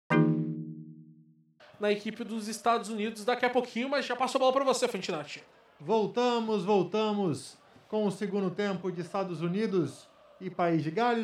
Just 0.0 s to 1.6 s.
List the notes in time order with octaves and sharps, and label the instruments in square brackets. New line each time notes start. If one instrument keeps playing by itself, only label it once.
[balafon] D#3 E3 A#3 D#4 F4 G#4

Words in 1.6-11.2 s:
na equipe dos Estados Unidos daqui a pouquinho, mas já passo a bola para você, Fantinatti. Voltamos, voltamos com o segundo tempo de Estados Unidos e País de Gales.